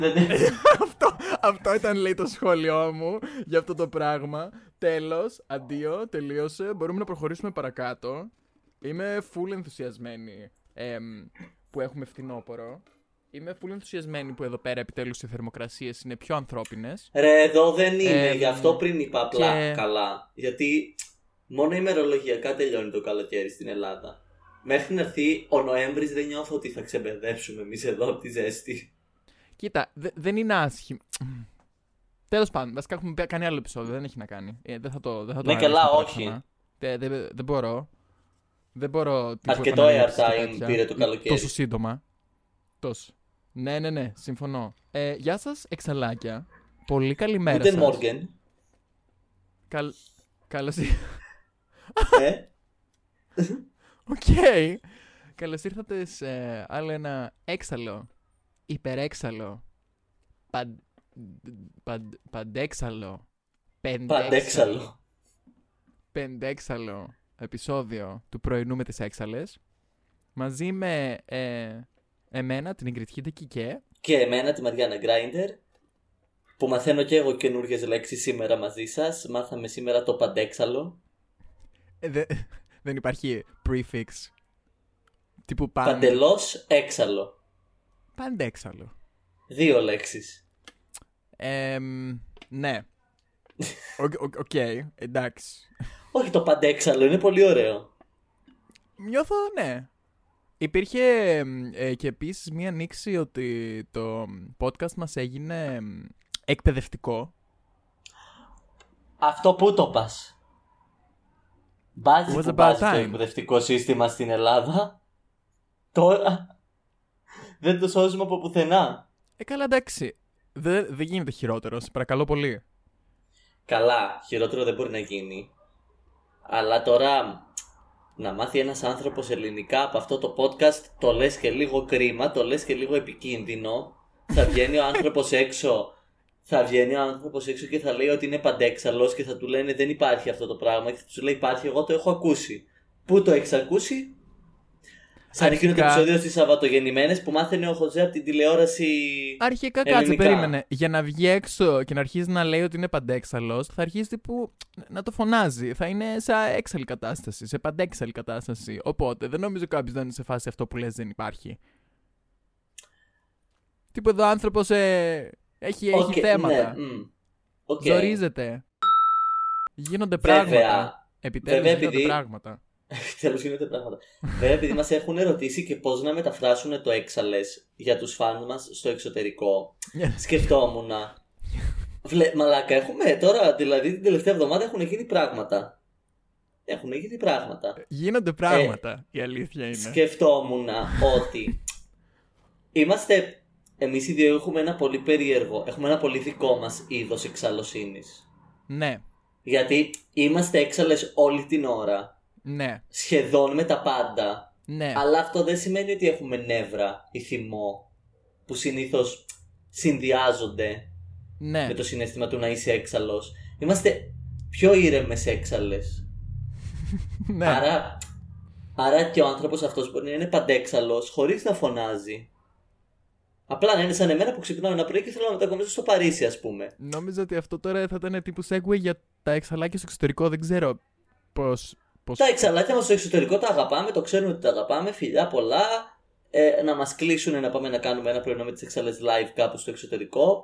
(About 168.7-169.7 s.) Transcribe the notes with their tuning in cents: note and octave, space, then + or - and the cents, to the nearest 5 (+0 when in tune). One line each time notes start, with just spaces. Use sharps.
E6 +5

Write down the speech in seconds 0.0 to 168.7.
δεν... αυτό, αυτό ήταν λέει το σχόλιο μου για αυτό το πράγμα. Τέλος, αντίο, τελείωσε. Μπορούμε να προχωρήσουμε παρακάτω. Είμαι full ενθουσιασμένη εμ, που έχουμε φθινόπωρο. Είμαι full ενθουσιασμένη που εδώ πέρα επιτέλους οι θερμοκρασίες είναι πιο ανθρώπινες. Ρε, εδώ δεν είναι. Ε, Γι' αυτό πριν είπα απλά και- καλά. Γιατί μόνο ημερολογιακά τελειώνει το καλοκαίρι στην Ελλάδα. Μέχρι να έρθει ο Νοέμβρης δεν νιώθω ότι θα ξεμπερδέψουμε εμείς εδώ από τη ζέστη. Κοίτα, δε- δεν είναι άσχημο. Τέλος πάντων, βασικά έχουμε πει- κάνει άλλο επεισόδιο, δεν έχει να κάνει. Ε, δεν θα το. Δεν θα το Ναι, καλά, αναλύσουμε όχι. ξανά. Δεν, δεν, δεν μπορώ. Δεν μπορώ. τύπου Αρκετό επαναλήψεις και airtime τέτοια. πήρε το καλοκαίρι. Τόσο σύντομα. Τόσο. Ναι, ναι, ναι, συμφωνώ. Ε, γεια σας, εξαλάκια. Πολύ καλημέρα Ούτε σας. Μόργεν. Καλ... Καλώς ήρ- Ε, Οκ. Καλώς ήρθατε σε άλλο ένα έξαλλο, υπερέξαλλο, παν... παν... παντέξαλλο, πεντέξαλλο, Παντέξαλλο. Πεντέξαλλο επεισόδιο του πρωινού με τις έξαλλες. Μαζί με ε, εμένα, την Ιγκριτχίδη και Και εμένα τη Μαριάννα Γκράιντερ. Που μαθαίνω και εγώ καινούργιες λέξεις σήμερα μαζί σας. Μάθαμε σήμερα το παντέξαλλο. ε, δε- δεν υπάρχει prefix. Τύπου παν... Παντελώς έξαλλο. Παντέξαλλο. Δύο λέξεις. Εμ, ναι. Οκ, οκ, οκ, εντάξει. Όχι το παντέξαλλο, είναι πολύ ωραίο. Νιώθω, ναι. Υπήρχε εμ, ε, και επίσης μία νύξη ότι το podcast μας έγινε εμ, εκπαιδευτικό. Αυτό που το πας; Μπάζει Was που about μπάζει το time. εκπαιδευτικό σύστημα στην Ελλάδα. Τώρα δεν το σώζουμε από πουθενά. Ε, καλά, εντάξει. Δεν δεν γίνεται χειρότερος, σε παρακαλώ πολύ. Καλά, χειρότερο δεν μπορεί να γίνει. Αλλά τώρα να μάθει ένας άνθρωπος ελληνικά από αυτό το podcast το λες και λίγο κρίμα, το λες και λίγο επικίνδυνο. Θα βγαίνει ο άνθρωπος έξω, θα βγαίνει ο άνθρωπος έξω και θα λέει ότι είναι παντέξαλλος και θα του λένε δεν υπάρχει αυτό το πράγμα και θα τους λέει υπάρχει, εγώ το έχω ακούσει. Πού το έχεις ακούσει; Σαν εκείνο το Αρχικά- επεισόδιο στις Σαββατογεννημένες που μάθαινε ο Χωζέ από την τηλεόραση Αρχικά κάτσε, Ελληνικά. περίμενε. Για να βγει έξω και να αρχίσει να λέει ότι είναι παντέξαλλο, θα αρχίσει τύπου να το φωνάζει. Θα είναι σε έξαλλη κατάσταση, σε παντέξαλλη κατάσταση. Οπότε δεν νομίζω κάποιος να είναι σε φάση αυτό που λες δεν υπάρχει. Τύπου εδώ ο άνθρωπος έχει, έχει Οκ, θέματα. ναι, μμ. Οκ. Ζορίζεται.